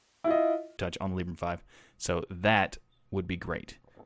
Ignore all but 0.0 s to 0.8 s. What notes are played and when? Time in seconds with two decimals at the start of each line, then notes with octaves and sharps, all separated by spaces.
0.24 E4
0.27 F4
0.31 D#5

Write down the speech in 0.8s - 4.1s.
Touch on the Librem 5. So that would be great.